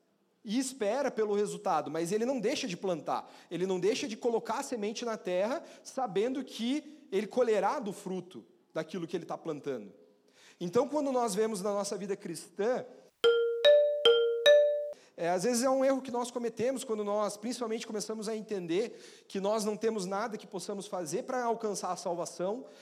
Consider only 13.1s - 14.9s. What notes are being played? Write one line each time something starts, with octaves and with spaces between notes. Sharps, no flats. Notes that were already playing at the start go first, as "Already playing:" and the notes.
A#4
D5
A#4
D5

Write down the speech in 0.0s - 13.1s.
e espera pelo resultado, mas ele não deixa de plantar, ele não deixa de colocar a semente na terra, sabendo que ele colherá do fruto daquilo que ele está plantando. Então, quando nós vemos na nossa vida cristã,